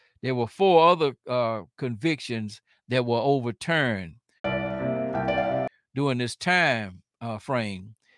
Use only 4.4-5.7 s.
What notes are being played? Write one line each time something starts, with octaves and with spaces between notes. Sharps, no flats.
C2 D5
C3 A#3
C2 G5
D5
F5
C3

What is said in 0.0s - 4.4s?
there were four other uh, convictions that were overturned